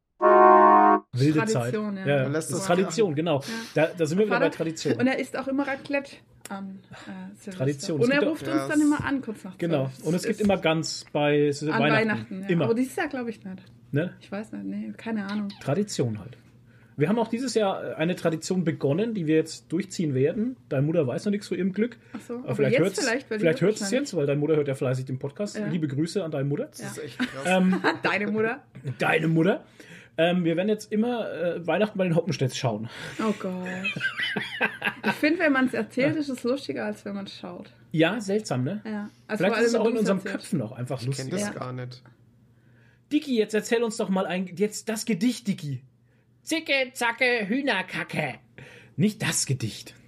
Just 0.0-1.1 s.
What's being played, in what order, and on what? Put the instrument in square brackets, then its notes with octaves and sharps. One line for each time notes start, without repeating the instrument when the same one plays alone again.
[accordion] G#3 D#4 F4 F#4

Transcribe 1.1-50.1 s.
Wilde Tradition, Zeit. ja. Ja, das ist Tradition, genau. Da, da sind wir wieder bei Tradition. Und er isst auch immer Raclette an äh. Tradition. Es Und er gibt ruft auch- uns Ja, dann es- immer an, kurz nach Genau. Und es gibt immer ganz bei an Weihnachten. Weihnachten. ja. Immer. Aber dieses Jahr glaube ich nicht. Ne? Ich weiß nicht, nee, keine Ahnung. Tradition halt. Wir haben auch dieses Jahr eine Tradition begonnen, die wir jetzt durchziehen werden. Deine Mutter weiß noch nichts von ihrem Glück. Ach so, aber aber vielleicht jetzt hört's, vielleicht, vielleicht hört hört es jetzt, weil deine Mutter hört ja fleißig den Podcast. Ja. Liebe Grüße an deine Mutter. Das ist echt krass. Ähm, Deine Mutter? deine Mutter. Ähm, wir werden jetzt immer äh, Weihnachten bei den Hoppenstedts schauen. Oh Gott. Ich finde, wenn man es erzählt, ist es lustiger, als wenn man es schaut. Ja, seltsam, ne? Ja. Also Vielleicht ist es auch in du's unseren erzählst. Köpfen noch einfach Ich kenne lustig. das Ja. gar nicht. Dicky, jetzt erzähl uns doch mal ein, jetzt das Gedicht, Dicky. Zicke, zacke, Hühnerkacke. Nicht das Gedicht.